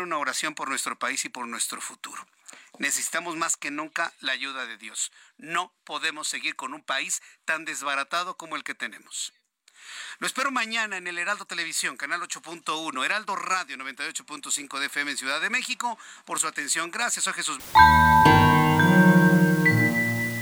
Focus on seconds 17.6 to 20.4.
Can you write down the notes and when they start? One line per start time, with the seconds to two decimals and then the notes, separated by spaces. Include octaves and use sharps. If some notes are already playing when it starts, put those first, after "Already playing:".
17.75 D#2 A5 B5 G6
18.25 G1 D#3
18.79 F3 F#3 G6
19.66 A#2 B6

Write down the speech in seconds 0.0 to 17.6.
una oración por nuestro país y por nuestro futuro. Necesitamos más que nunca la ayuda de Dios. No podemos seguir con un país tan desbaratado como el que tenemos. Lo espero mañana en el Heraldo Televisión, canal 8.1, Heraldo Radio 98.5 de FM en Ciudad de México. Por su atención, gracias. Soy Jesús